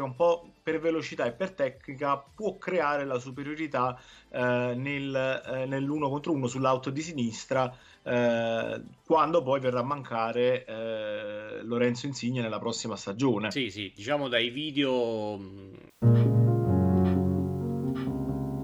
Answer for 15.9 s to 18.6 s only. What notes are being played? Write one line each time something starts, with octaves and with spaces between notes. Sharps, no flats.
A#2 G#3
C#3
A#2
F4
F#2
C#4
F#3
C#3
C#3
A#3
C3
C#2
C#2